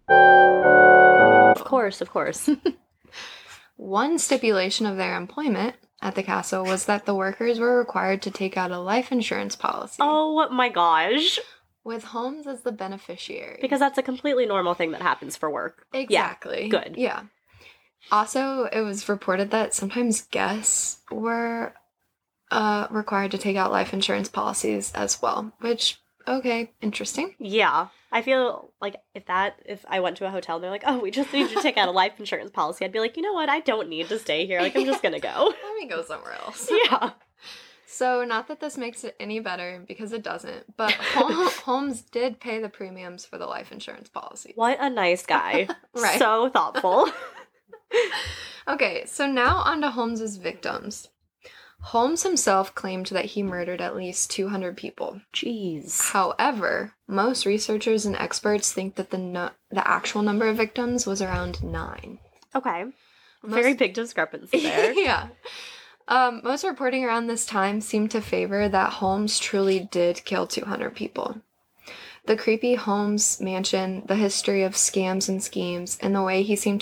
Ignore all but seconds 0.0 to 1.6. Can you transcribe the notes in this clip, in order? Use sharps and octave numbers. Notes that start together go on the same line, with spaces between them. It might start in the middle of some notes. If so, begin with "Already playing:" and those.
D2 D3 F#3 G5
D2 D3 F#3 F#5
A2 G3 B3